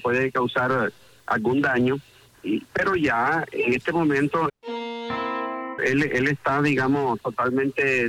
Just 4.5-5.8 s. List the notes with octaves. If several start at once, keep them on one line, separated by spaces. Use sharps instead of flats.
A#3
C4 E4